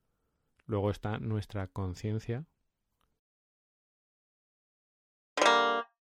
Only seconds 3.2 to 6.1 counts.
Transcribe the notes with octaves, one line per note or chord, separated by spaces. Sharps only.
D3 G3 A#3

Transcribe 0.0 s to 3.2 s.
Luego está nuestra conciencia.